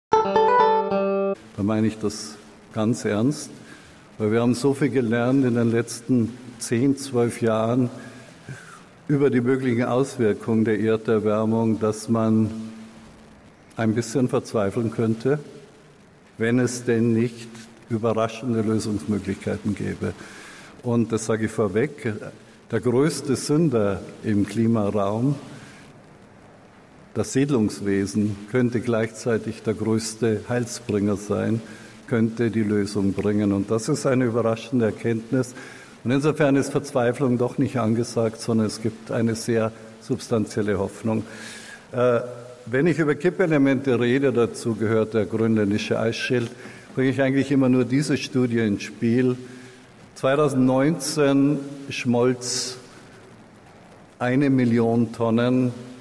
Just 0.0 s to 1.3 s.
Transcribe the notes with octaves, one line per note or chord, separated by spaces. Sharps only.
A4
G3
A4
B4
G3 A4
G3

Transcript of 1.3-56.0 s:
dann meine ich das ganz ernst, weil wir haben so viel gelernt in den letzten 10, 12 Jahren über die möglichen Auswirkungen der Erderwärmung, dass man ein bisschen verzweifeln könnte, wenn es denn nicht überraschende Lösungsmöglichkeiten gäbe. Und das sage ich vorweg, der größte Sünder im Klimaraum, das Siedlungswesen, könnte gleichzeitig der größte Heilsbringer sein, könnte die Lösung bringen. Und das ist eine überraschende Erkenntnis. Und insofern ist Verzweiflung doch nicht angesagt, sondern es gibt eine sehr substanzielle Hoffnung. Äh, wenn ich über Kippelemente rede, dazu gehört der grönländische Eisschild, bringe ich eigentlich immer nur diese Studie ins Spiel, 2019 schmolz eine Million Tonnen